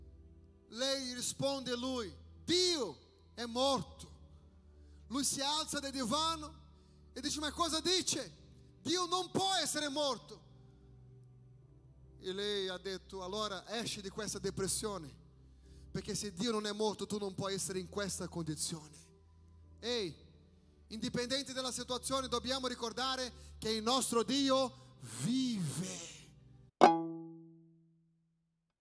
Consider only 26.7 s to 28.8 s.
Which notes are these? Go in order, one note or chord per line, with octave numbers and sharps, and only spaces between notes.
E3 F#4 G#5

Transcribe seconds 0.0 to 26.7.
Lei risponde lui: Dio è morto. Lui si alza dal divano e dice: Ma cosa dice? Dio non può essere morto. E lei ha detto: Allora esci di questa depressione. Perché se Dio non è morto, tu non puoi essere in questa condizione. Ehi, indipendente dalla situazione, dobbiamo ricordare che il nostro Dio vive.